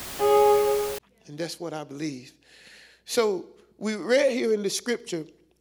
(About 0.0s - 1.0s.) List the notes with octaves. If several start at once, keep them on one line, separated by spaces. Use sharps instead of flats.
G#4 C#5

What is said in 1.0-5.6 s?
And that's what I believe. So we read here in the scripture,